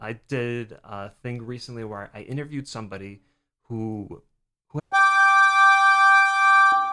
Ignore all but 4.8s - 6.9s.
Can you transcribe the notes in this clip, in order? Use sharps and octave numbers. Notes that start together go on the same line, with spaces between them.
G5 D6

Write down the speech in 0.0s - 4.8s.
I did a thing recently where I interviewed somebody who who